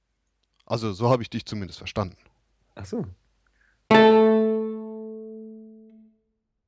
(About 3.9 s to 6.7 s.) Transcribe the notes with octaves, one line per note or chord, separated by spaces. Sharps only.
A3 A4